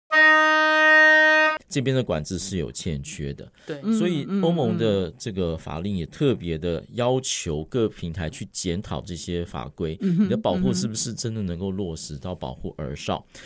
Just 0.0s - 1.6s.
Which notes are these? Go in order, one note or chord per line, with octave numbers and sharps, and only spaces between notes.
D#4 D#5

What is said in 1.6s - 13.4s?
这边的管制是有欠缺的，对，所以欧盟的这个法令也特别的要求各平台去检讨这些法规，你的保护是不是真的能够落实到保护儿少？